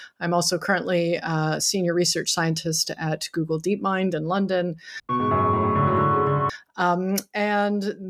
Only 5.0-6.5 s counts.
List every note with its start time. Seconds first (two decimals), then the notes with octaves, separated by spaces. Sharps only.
5.09 B2 C#6
5.20 G#2
5.31 F#2
5.43 G#2
5.53 A2
5.64 C#3
5.75 D3
5.87 F#3
5.97 D3
6.13 C#3
6.27 D3